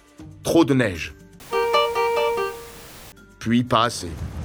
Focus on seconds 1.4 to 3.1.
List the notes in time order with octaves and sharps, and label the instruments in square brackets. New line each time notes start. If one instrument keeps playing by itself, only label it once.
[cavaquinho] G4 [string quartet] A#4
[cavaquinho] D5 A5 D6
[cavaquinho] G4 [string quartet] A#4
[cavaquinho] D5 A5 D6
G4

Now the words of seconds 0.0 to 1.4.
Trop de neige,